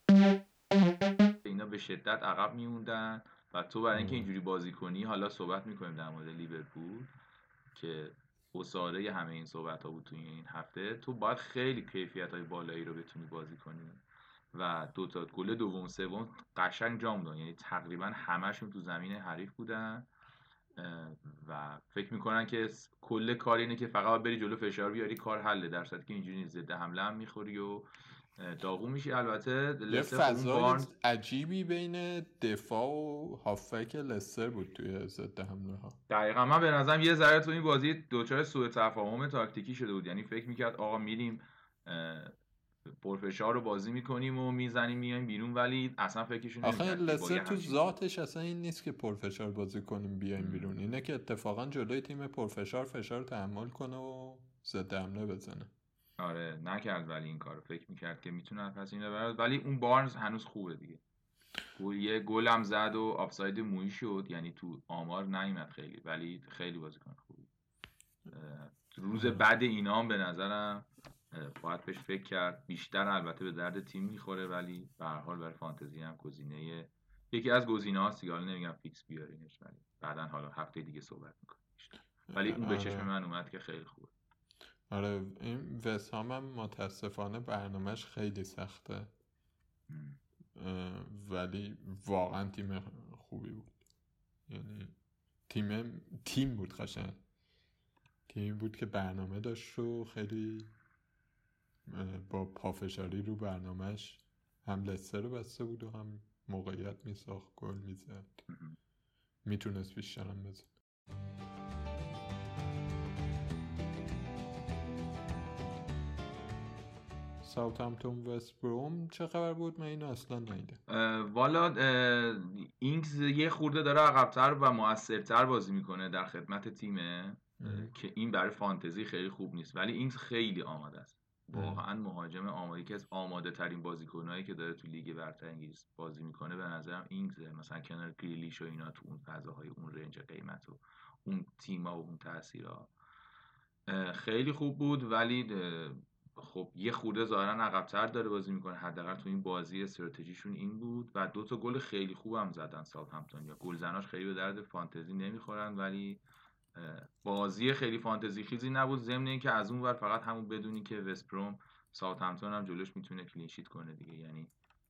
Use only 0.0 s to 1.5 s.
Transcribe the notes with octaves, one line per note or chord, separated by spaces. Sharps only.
G3
G3
F3
G3
G#3